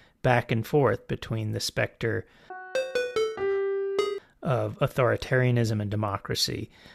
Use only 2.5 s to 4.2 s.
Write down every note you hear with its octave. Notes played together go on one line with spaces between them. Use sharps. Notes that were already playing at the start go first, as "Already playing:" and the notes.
Already playing: F#4
C5
B4
A4
G4
G#4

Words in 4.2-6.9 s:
of authoritarianism and democracy.